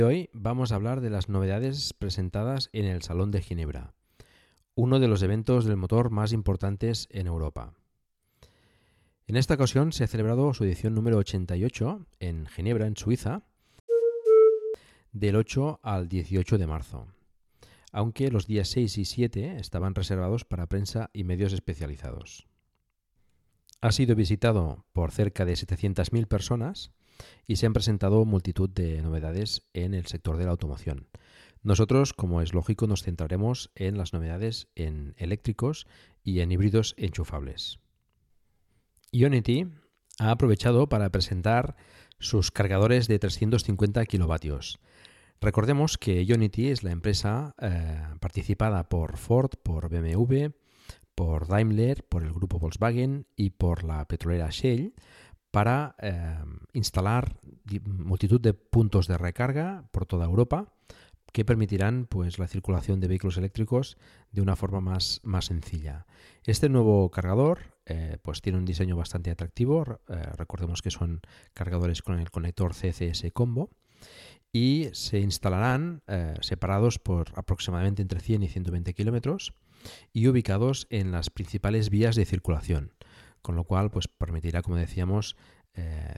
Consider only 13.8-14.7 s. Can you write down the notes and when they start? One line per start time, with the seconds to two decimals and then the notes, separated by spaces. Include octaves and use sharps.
13.89 A#4
14.26 A4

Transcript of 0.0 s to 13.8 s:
hoy vamos a hablar de las novedades presentadas en el Salón de Ginebra, uno de los eventos del motor más importantes en Europa. En esta ocasión se ha celebrado su edición número 88 en Ginebra, en Suiza,